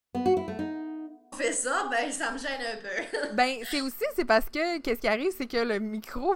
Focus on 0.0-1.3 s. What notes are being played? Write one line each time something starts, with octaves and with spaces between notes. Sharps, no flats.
B3
F#4
E4
A3
D#4